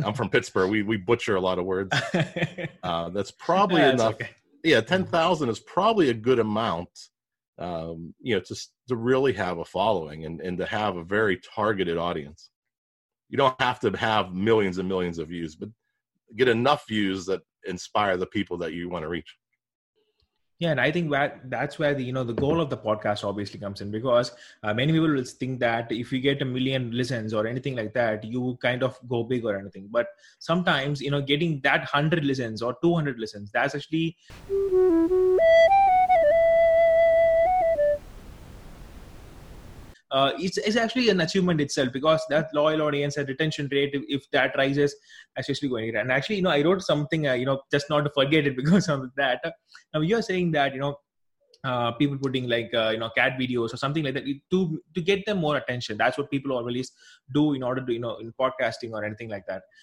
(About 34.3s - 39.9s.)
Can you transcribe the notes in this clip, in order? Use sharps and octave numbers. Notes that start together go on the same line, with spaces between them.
G4
F#4
E4
F#4
E5
G5
F#5
F#5
E5
D5
E5
F#5
E5
D5